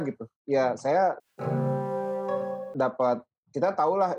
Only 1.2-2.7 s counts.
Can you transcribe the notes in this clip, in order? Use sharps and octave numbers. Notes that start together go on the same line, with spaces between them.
C#2 A#2 E3 G3 C5
C#5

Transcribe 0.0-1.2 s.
gitu. Ya saya